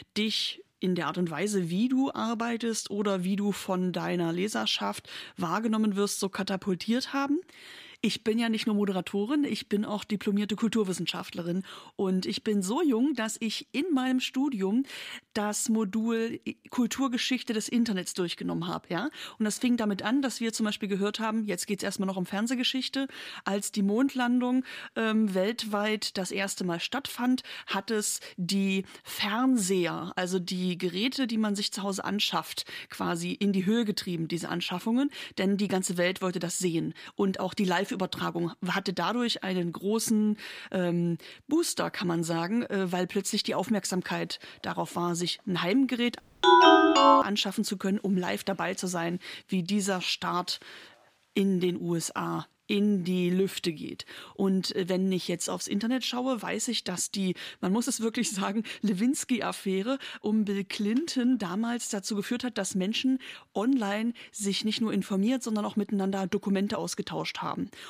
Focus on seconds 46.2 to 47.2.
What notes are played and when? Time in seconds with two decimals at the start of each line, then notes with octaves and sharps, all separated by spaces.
46.44 F4 F#4 G#5 B5
46.61 D#4 E4 G4 E5 F#5
46.95 C#4 C#5 A5 C6 E6